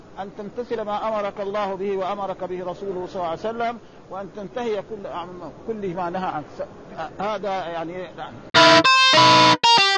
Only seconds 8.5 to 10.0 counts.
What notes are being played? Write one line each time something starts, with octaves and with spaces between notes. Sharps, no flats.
D#3 E4
C5
D#4 B4
A#4
G4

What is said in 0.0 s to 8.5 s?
أن تمتثل ما أمرك الله به وأمرك به رسوله صلى الله عليه وسلم وأن تنتهي كل كل ما نهى عنه. هذا يعني